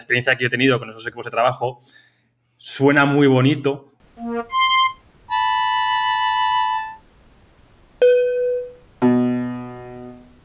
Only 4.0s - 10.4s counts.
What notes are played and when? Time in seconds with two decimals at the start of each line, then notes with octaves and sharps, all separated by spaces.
4.19 A#3
4.52 C6
5.31 A5 B5
8.02 B4
9.02 B2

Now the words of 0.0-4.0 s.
experiencia que yo he tenido con esos equipos de trabajo, suena muy bonito,